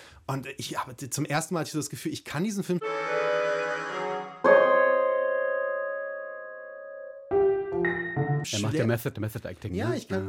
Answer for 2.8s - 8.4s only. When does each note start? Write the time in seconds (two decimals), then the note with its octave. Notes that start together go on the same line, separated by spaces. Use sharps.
2.82 D#3 E3 C#4 A4 C#5
3.06 G#4 B4 D5
3.89 F#3 G#4 F#5
4.44 C5 C#5 D#5
7.31 G4
7.72 F3
7.85 A#6
8.16 D3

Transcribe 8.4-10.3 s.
schlecht. Er macht der Method, Method Acting. Ja, ne? ich kann ja.